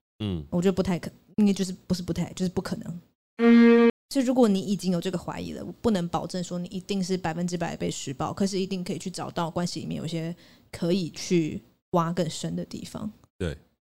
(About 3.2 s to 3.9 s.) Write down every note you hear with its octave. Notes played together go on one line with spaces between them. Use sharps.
A#3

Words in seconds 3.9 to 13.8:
所以如果你已经有这个怀疑了，我不能保证说你一定是百分之百被施暴，可是一定可以去找到关系里面有些可以去挖更深的地方。对